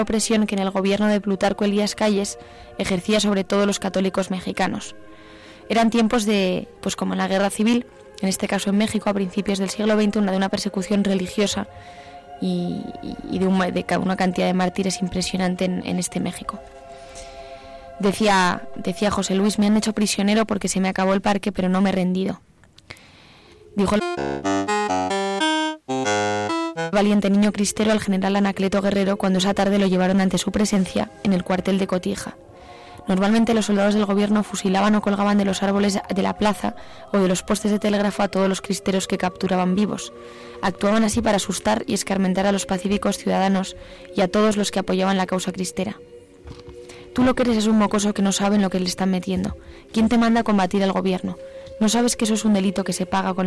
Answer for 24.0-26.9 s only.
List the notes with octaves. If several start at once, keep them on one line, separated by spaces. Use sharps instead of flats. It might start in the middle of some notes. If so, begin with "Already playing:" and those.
F4
C#2
G2
G#3
F#2
G3
D#4
C3
G#2
E4
E3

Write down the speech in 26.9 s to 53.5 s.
valiente niño cristero al general Anacleto Guerrero cuando esa tarde lo llevaron ante su presencia en el cuartel de Cotija. Normalmente los soldados del gobierno fusilaban o colgaban de los árboles de la plaza o de los postes de telégrafo a todos los cristeros que capturaban vivos. Actuaban así para asustar y escarmentar a los pacíficos ciudadanos y a todos los que apoyaban la causa cristera. Tú lo que eres es un mocoso que no sabe en lo que le están metiendo. ¿Quién te manda a combatir al gobierno? ¿No sabes que eso es un delito que se paga con